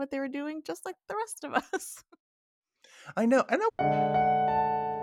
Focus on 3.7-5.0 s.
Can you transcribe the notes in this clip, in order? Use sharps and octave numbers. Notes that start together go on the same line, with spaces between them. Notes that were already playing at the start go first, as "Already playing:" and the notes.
D3 G#3 F#5
F#5
A5